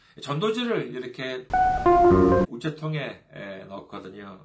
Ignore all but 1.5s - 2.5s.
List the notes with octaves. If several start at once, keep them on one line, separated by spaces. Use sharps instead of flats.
F#5
F4
F#2
C5